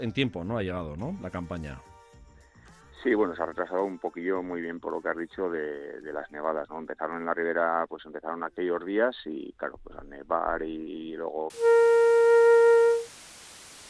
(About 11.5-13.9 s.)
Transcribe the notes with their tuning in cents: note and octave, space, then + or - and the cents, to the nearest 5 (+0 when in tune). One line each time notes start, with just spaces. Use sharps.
A#4 -5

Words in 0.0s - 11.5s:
en tiempo no ha llegado, ¿no? La campaña. Sí, bueno, se ha retrasado un poquillo muy bien por lo que has dicho de, las nevadas, ¿no? Empezaron en la ribera, pues empezaron aquellos días y claro, pues al nevar y luego